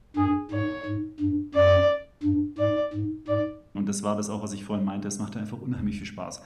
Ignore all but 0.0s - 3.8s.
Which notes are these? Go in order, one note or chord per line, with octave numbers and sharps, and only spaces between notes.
G2 G#4
G#2 C#5
G#2
G2
F#2 D5
G2
G#2 D5
G#2
G#2 D5